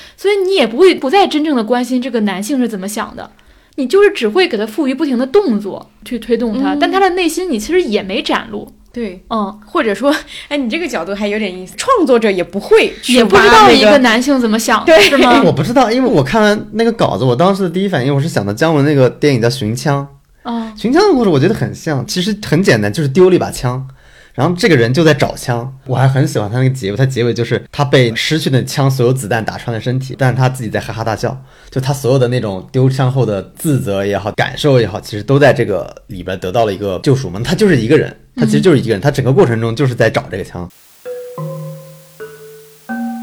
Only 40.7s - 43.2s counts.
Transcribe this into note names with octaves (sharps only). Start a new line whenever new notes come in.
B4
D#3
A4
A#3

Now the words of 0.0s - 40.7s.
所以你也不会不再真正的关心这个男性是怎么想的，你就是只会给他赋予不停的动作去推动他，嗯但他的内心你其实也没展露，对，嗯，或者说，哎，你这个角度还有点意思，创作者也不会去也不知道一个男性怎么想，对。是吗？我不知道，因为我看完那个稿子，我当时的第一反应我是想到姜文那个电影叫《寻枪》，啊，寻枪的故事我觉得很像，其实很简单，就是丢了一把枪，然后这个人就在找枪。我还很喜欢他那个结尾，他结尾就是他被失去的枪所有子弹打穿了身体，但是他自己在哈哈大笑，就他所有的那种丢枪后的自责也好，感受也好，其实都在这个里边得到了一个救赎嘛。他就是一个人，他其实就是一个人，他整个过程中就是在找这个枪。